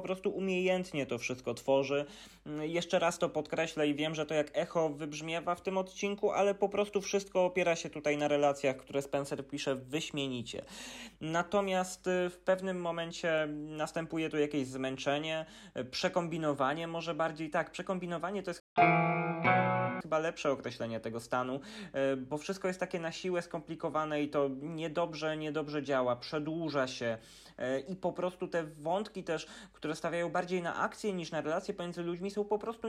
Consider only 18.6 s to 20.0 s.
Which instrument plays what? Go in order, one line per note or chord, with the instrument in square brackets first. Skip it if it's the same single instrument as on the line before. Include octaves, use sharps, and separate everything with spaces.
[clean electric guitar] E3 F3 [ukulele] A4 F5 G#5
[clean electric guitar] B2 F#3 [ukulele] B4 C5